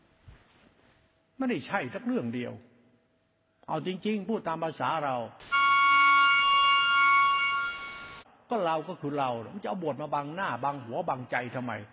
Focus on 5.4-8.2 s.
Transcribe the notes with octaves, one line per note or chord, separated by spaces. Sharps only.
C#6 F6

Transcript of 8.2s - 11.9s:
ก็เราก็คือเรา มันจะเอาบวชมาบังหน้าบังหัวบังใจทำไม